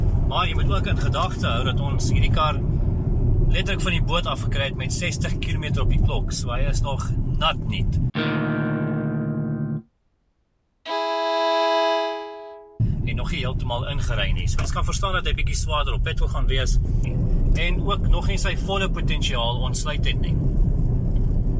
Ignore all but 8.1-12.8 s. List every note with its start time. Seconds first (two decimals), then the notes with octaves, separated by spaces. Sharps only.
8.15 D2 A#2 D3 D#3
10.86 E4 G#4